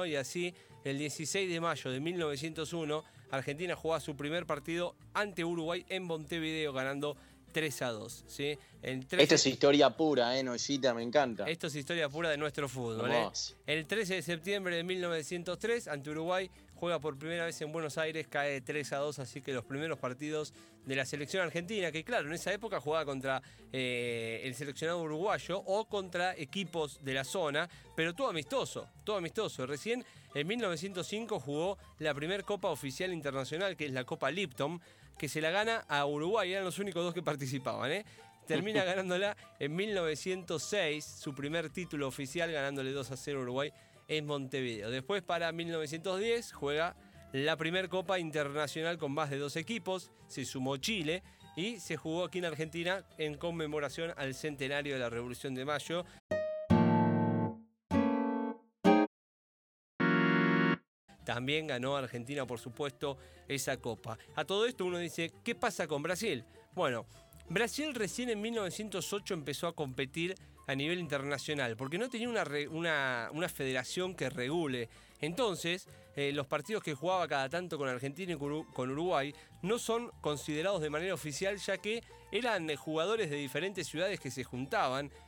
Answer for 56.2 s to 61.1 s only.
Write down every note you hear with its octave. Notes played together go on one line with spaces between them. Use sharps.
D#5
A2 D#3 F3 A3 A#3
A3 A#3 C#4 B4
A3 D#4 G#4 C5 C#5 G5
E3 F#3 A#3 C#4 F4